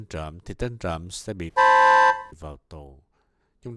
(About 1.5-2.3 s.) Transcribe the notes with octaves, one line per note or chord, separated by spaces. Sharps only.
C5 A5 B5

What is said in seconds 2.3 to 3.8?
vào tù. Chúng